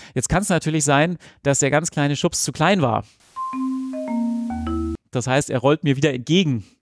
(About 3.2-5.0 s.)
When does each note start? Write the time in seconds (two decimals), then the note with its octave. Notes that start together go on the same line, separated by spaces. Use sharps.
3.36 C6
3.53 C4
3.93 D#5
4.08 A#3
4.50 D#2
4.67 E4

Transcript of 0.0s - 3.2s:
Jetzt kann es natürlich sein, dass der ganz kleine Schubs zu klein war.